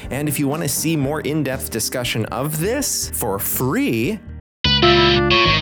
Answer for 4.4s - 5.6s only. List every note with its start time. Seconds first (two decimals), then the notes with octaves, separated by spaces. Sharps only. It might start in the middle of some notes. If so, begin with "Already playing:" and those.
4.65 C#2 B4
4.83 A#2 G3 F4 E5
4.96 E4
5.15 D4
5.31 A2 C#5
5.45 G#1 D#3 E3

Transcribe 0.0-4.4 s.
And if you want to see more in depth discussion of this for free,